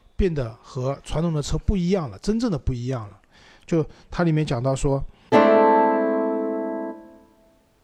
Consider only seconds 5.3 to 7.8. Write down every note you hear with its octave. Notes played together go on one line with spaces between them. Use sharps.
G#3 A3 C4 D4 E4 A4